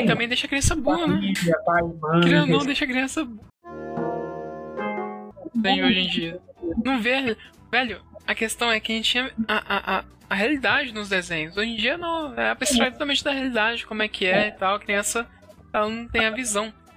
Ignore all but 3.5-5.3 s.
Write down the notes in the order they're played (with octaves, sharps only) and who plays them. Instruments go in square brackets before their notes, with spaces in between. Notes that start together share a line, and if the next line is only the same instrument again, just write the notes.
[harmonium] D#2 F4
[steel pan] E3 A#3
G#3 G#4 C5
F#4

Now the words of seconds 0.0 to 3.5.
e também deixa a criança boa, né? Pai, mãe, ou não, deixa a criança